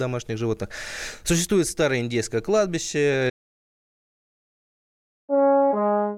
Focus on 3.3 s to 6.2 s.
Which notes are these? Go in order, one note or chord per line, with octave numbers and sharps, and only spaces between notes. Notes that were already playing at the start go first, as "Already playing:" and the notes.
C#4
G#3